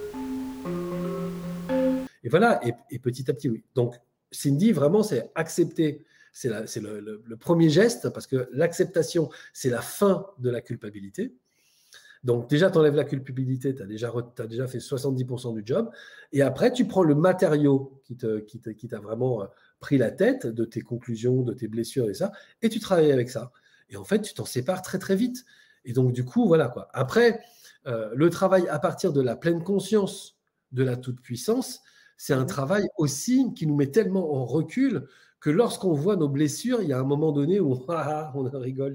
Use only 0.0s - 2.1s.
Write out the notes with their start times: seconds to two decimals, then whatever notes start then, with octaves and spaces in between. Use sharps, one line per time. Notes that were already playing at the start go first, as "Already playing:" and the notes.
Already playing: G#4
0.14 C4
0.40 C4
0.65 F3 F4
0.92 F3
1.04 G4
1.17 F3
1.44 F3
1.69 C4 C5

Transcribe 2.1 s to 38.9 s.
Et voilà. Et, petit à petit, oui. Donc, Cindy, vraiment, c'est accepter. C'est le, le premier geste parce que l'acceptation, c'est la fin de la culpabilité. Donc déjà, tu enlèves la culpabilité, tu as déjà, déjà fait 70% du job. Et après, tu prends le matériau qui t'a qui qui vraiment euh, pris la tête de tes conclusions, de tes blessures et ça, et tu travailles avec ça. Et en fait, tu t'en sépares très très vite. Et donc du coup, voilà quoi. Après, euh, le travail à partir de la pleine conscience de la toute-puissance, c'est un travail aussi qui nous met tellement en recul que lorsqu'on voit nos blessures, il y a un moment donné où ah, on rigole,